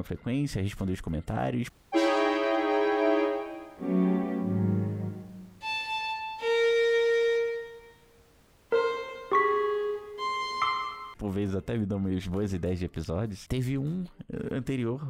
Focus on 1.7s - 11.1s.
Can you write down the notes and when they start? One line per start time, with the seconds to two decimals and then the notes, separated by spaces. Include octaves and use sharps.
1.92 D#4 E4 G#4 C#5 G5
3.79 F#3 A3 B3 C#4 G4
4.42 G#2 D#3 F#3
5.62 A5
6.40 A#4
8.72 A#4 C5
9.32 G4 G#4 C#6 B6
10.18 C6
10.62 D6 E6 C7